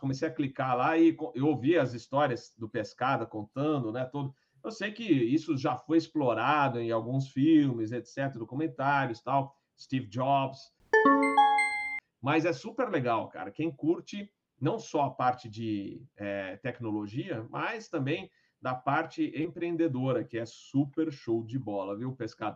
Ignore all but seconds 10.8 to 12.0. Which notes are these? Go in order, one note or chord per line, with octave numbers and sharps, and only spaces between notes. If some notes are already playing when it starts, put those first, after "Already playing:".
A4
C#4
C7
G#5
C7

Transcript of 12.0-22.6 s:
mas é super legal, cara. Quem curte não só a parte de é, tecnologia, mas também da parte empreendedora, que é super show de bola, viu, Pescado?